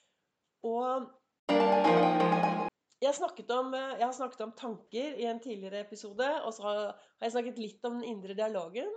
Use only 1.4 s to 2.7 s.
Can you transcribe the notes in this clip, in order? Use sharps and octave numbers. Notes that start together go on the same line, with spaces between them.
G3 A#3 D4 A#5
A5
G#5
F3 A#3 D#4 G#5
F#5
G5
F3 G#3
G#5
G#5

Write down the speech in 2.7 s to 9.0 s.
jeg, om, jeg, har snakket om tanker i en tidligere episode, og så har jeg snakket litt om den indre dialogen.